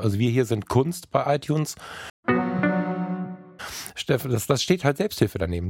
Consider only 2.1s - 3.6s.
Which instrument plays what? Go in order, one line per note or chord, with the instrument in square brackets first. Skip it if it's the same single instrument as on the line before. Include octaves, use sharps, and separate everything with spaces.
[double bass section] F3 F#3 [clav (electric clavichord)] B3 F#4
[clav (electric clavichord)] D4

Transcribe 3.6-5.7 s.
Steffen, das, das steht halt Selbsthilfe daneben.